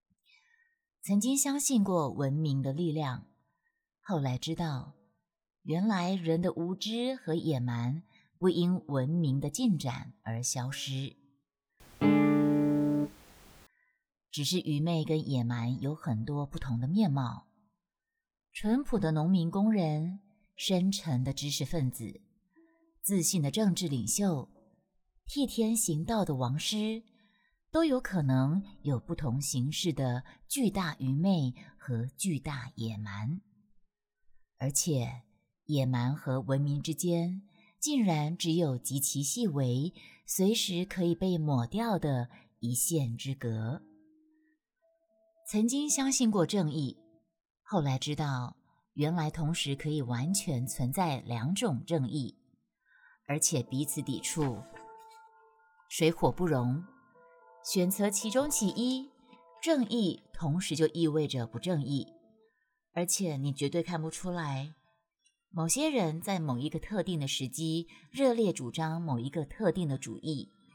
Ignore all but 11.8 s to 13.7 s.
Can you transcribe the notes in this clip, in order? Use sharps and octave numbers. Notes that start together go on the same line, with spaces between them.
D3 G#3 D4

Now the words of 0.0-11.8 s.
曾经相信过文明的力量，后来知道，原来人的无知和野蛮不因文明的进展而消失，